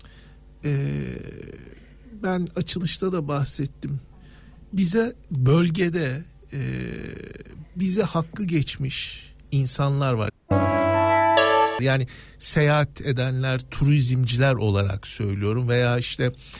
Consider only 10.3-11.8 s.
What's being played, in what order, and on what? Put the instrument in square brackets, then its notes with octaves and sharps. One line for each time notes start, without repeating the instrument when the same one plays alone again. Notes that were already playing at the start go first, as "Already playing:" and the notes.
[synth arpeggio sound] G2 [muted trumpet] C#4 [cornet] E4
[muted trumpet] A5
[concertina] A4 D5 [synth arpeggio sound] C#5